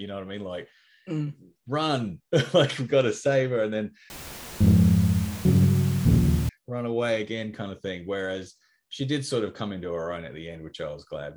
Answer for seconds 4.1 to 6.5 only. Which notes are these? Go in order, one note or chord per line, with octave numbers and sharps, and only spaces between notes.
F2 G#2
G2 C#3 F#3
A#1 D#2 A#2 C#3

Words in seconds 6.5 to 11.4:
run away again, kind of thing. Whereas she did sort of come into her own at the end, which I was glad,